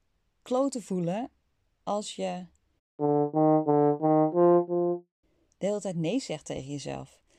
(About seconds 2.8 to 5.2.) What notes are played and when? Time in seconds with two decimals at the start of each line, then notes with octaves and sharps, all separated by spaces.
3.00 D3
3.34 D#3
3.67 D3
4.01 D#3
4.34 F3
4.69 F3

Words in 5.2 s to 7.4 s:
de hele tijd nee zegt tegen jezelf.